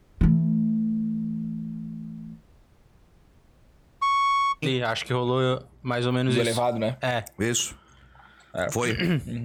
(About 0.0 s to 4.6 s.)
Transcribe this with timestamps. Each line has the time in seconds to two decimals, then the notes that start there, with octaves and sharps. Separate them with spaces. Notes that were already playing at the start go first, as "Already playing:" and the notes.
0.21 E3 A3
4.02 C#6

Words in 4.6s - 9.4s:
ali. Acho que rolou mais ou menos Do isso. elevado, né? É, Isso. Foi.